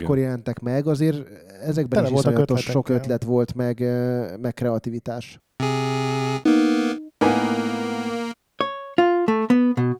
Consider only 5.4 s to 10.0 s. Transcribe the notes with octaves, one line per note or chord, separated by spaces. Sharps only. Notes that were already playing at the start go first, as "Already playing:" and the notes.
C3 G#4
A#3 B3 D#4
A2 A#3 B3 D#4 B4 G#5
C#5
F4
A3
B3
B2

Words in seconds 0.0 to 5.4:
mikor jelentek meg, azért ezekben Tele is iszonyatos sok ötlet volt, meg, meg kreativitás.